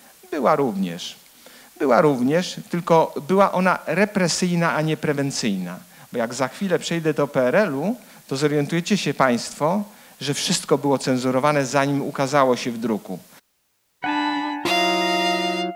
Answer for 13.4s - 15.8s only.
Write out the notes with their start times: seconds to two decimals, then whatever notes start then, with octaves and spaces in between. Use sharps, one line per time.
14.04 D4 F#5 G#5 A5 B5
14.65 F#3 E4 F4 D#5 F5 A#5